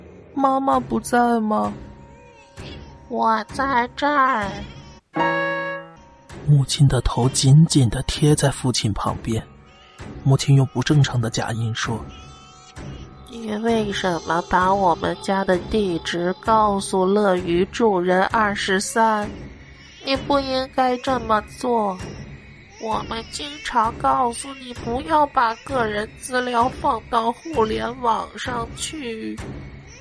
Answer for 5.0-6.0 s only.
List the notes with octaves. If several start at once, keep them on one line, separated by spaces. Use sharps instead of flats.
E3 C#5 A#5